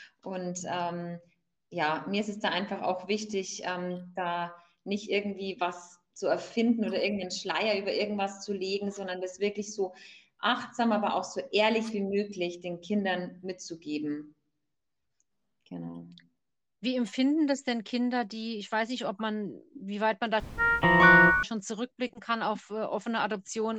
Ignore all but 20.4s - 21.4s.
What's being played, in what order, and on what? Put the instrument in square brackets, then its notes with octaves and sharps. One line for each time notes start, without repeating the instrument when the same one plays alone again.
[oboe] A#4
[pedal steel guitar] E3 F3 [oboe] A#5
[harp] C#6 D6 F#6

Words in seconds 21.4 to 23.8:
schon zurückblicken kann auf äh, offene Adoption?